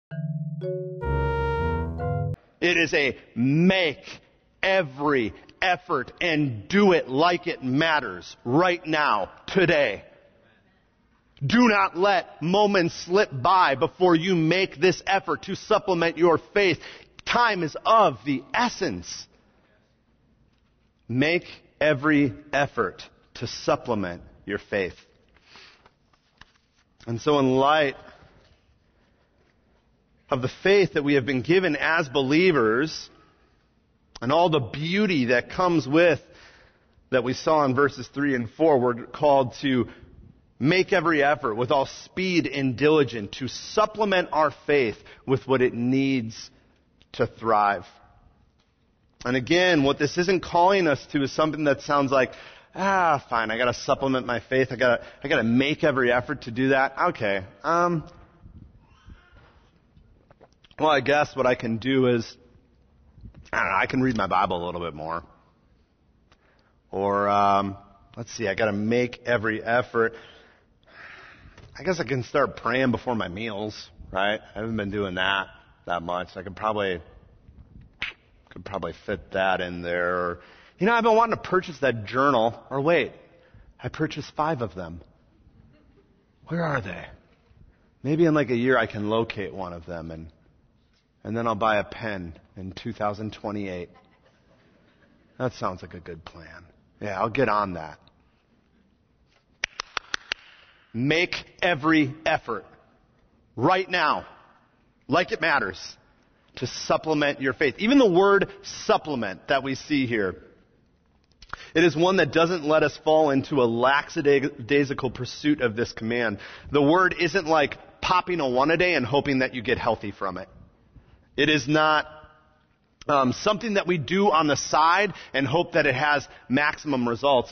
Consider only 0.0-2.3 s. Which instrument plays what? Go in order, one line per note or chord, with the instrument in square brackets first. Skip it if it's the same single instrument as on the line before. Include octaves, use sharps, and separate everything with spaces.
[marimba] D3 E3
F#4 C#5
[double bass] C#2 [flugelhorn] A#4
[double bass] E2
[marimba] G#2 D3 B4 [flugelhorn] F5